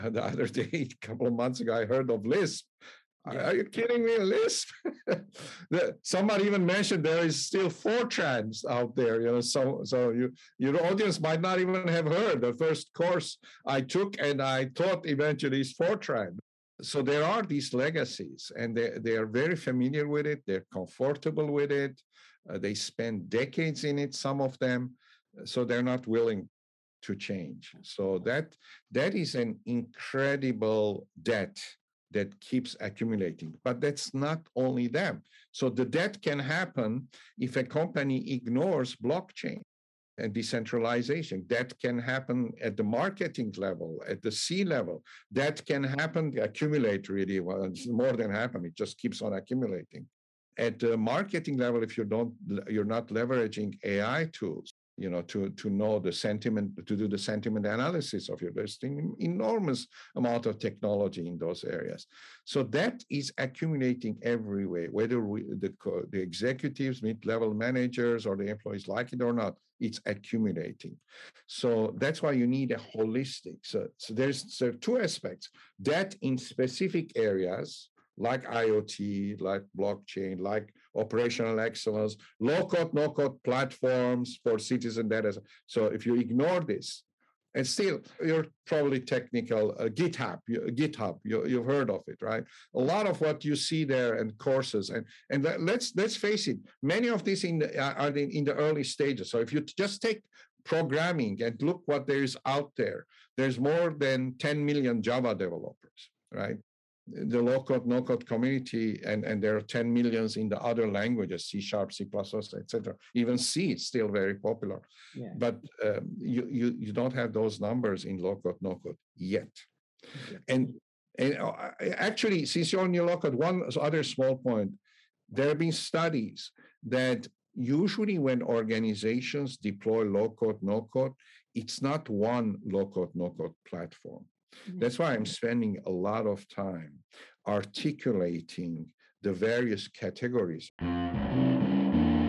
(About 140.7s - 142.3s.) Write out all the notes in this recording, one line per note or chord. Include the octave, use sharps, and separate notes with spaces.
F2
F#1 C#2
C3 F#3
C#3 G3 C4 C#4
E2 A#3 D4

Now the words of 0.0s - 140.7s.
the other day, a couple of months ago, I heard of Lisp. Are you kidding me? Lisp? Somebody even mentioned there is still Fortrans out there. You know, so so you your audience might not even have heard the first course I took, and I taught eventually is Fortran. So there are these legacies, and they, they are very familiar with it. They're comfortable with it. Uh, they spend decades in it. Some of them, so they're not willing to change. So that that is an incredible debt that keeps accumulating. But that's not only them. So the debt can happen if a company ignores blockchain and decentralization. That can happen at the marketing level, at the C level. That can happen, accumulate really. Well, it's more than happen. It just keeps on accumulating. At the marketing level, if you don't, you're not leveraging AI tools, you know to to know the sentiment to do the sentiment analysis of your listing enormous amount of technology in those areas. So that is accumulating everywhere whether we, the the executives mid-level managers or the employees like it or not it's accumulating. So that's why you need a holistic so, so there's there two aspects. That in specific areas like IoT, like blockchain, like operational excellence, low code, no code platforms for citizen data. So if you ignore this, and still you're probably technical uh, github github you, you've heard of it right? A lot of what you see there and courses and and let's let's face it many of these in the, are in, in the early stages. So if you just take programming and look what there is out there there's more than 10 million java developers right the low code, no code community, and, and there are 10 millions in the other languages, C sharp, C, plus, etc. Even C is still very popular. Yeah. But um, you, you, you don't have those numbers in low code, no code yet. Yeah. And, and uh, actually, since you're on your low code, one other small point there have been studies that usually when organizations deploy low code, no code, it's not one low code, no code platform Mm-hmm. That's why I'm spending a lot of time articulating the various categories